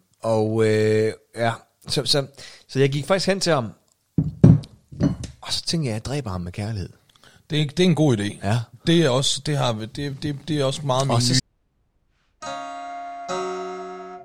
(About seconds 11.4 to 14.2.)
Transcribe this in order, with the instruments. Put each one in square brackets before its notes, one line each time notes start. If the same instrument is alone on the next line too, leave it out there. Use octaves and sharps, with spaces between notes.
[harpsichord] C#4 D#4 [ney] F5
[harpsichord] F#3 C#4 D#4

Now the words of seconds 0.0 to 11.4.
og øh, ja, så, så, så jeg gik faktisk hen til ham, og så tænkte jeg, at jeg dræber ham med kærlighed. Det er, det er en god idé. Ja. Det er også, det har, det, det, det er også meget min Og så nye